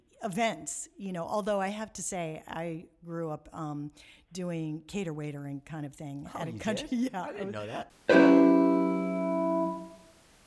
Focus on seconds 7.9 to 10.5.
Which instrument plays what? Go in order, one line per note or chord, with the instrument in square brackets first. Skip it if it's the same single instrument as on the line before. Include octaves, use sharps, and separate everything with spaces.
[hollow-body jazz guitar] F#3 C#4 E4 G4 B4 C5